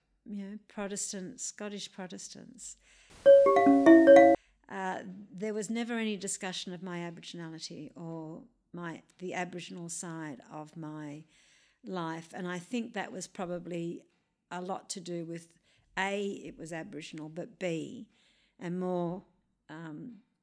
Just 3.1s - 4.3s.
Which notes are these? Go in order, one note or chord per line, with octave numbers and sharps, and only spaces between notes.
C#5
G4
F5
C#4
E4 E5
C#5
F5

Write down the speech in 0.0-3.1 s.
you know, Protestant, Scottish Protestants.